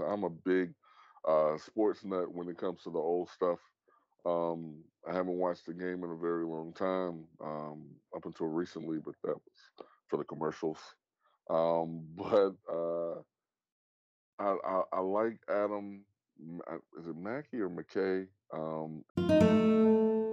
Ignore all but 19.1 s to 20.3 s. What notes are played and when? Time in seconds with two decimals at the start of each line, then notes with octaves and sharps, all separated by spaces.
19.17 F4
19.29 D#4
19.40 A3